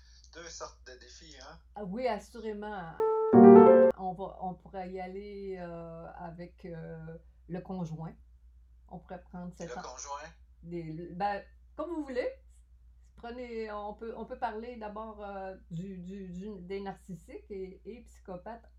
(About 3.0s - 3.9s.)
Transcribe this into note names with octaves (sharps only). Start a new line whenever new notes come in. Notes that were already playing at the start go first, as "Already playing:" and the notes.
Already playing: A4
A#2 G3 A#3 F#4
G4
A4
C5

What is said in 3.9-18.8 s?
On, va, on pourrait y aller euh, avec euh, le conjoint. On pourrait prendre cette... Le conjoint? Des, ben, comme vous voulez prenez, on peut, on peut parler d'abord euh, du, du, des narcissiques et, et, psychopathes